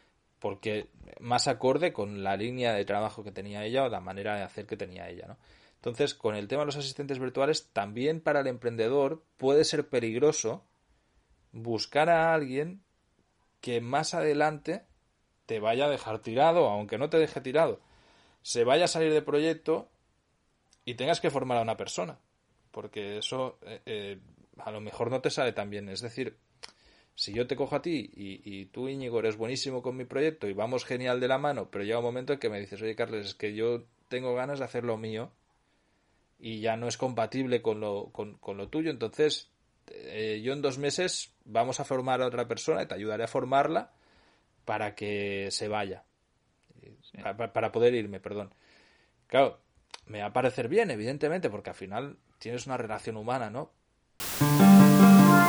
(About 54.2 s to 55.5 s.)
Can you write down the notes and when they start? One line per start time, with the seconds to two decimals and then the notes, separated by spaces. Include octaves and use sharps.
54.41 D3
54.60 G3 A#3
54.79 D3
55.00 G3 A#3
55.19 D3 F4